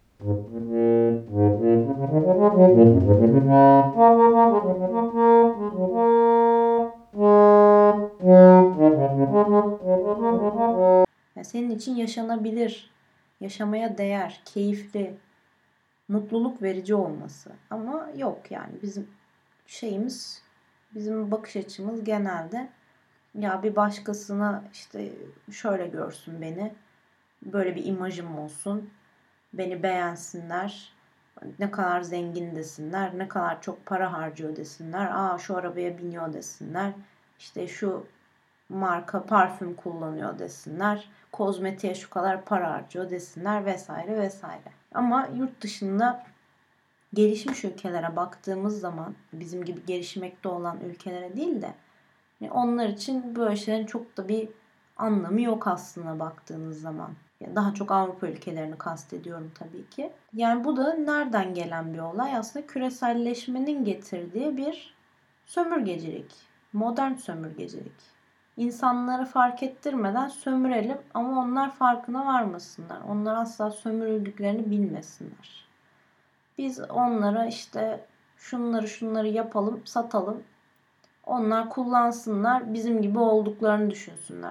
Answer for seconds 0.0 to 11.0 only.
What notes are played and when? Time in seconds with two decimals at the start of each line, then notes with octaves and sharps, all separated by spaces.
0.22 G#2
0.49 A#2
0.62 A#2
1.29 G#2
1.55 A#2
1.82 C#3
1.95 C#3
2.09 D#3
2.23 F#3
2.35 G#3
2.53 F#3
2.70 A#2
2.89 F#2
3.03 G#2
3.16 A#2
3.29 C#3
3.43 C#3
3.95 A#3
4.14 A#3
4.31 A#3
4.49 G#3
4.62 F#3
4.76 F#3
4.89 A#3
5.11 A#3
5.56 G#3
5.73 F#3
5.91 A#3
7.16 G#3
8.22 F#3
8.75 D#3
8.93 C#3
9.11 C#3
9.29 G#3
9.47 G#3
9.82 F#3
10.00 G#3
10.17 A#3
10.31 F#3
10.36 G#3
10.53 A#3
10.71 F#3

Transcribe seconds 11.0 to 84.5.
Yani senin için yaşanabilir, yaşamaya değer, keyifli, mutluluk verici olması. Ama yok yani bizim şeyimiz, bizim bakış açımız genelde ya bir başkasına işte şöyle görsün beni, böyle bir imajım olsun, beni beğensinler, ne kadar zengin desinler, ne kadar çok para harcıyor desinler, aa şu arabaya biniyor desinler, işte şu marka parfüm kullanıyor desinler, kozmetiğe şu kadar para harcıyor desinler vesaire vesaire. Ama yurt dışında gelişmiş ülkelere baktığımız zaman bizim gibi gelişmekte olan ülkelere değil de onlar için böyle şeylerin çok da bir anlamı yok aslında baktığınız zaman. Daha çok Avrupa ülkelerini kastediyorum tabii ki. Yani bu da nereden gelen bir olay? Aslında küreselleşmenin getirdiği bir sömürgecilik. Modern sömürgecilik. İnsanları fark ettirmeden sömürelim ama onlar farkına varmasınlar. Onlar asla sömürüldüklerini bilmesinler. Biz onlara işte şunları şunları yapalım, satalım. Onlar kullansınlar, bizim gibi olduklarını düşünsünler.